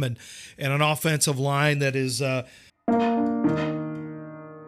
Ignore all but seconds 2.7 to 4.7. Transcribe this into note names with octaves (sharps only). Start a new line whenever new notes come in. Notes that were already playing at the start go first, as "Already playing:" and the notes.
A#3
D4
D#3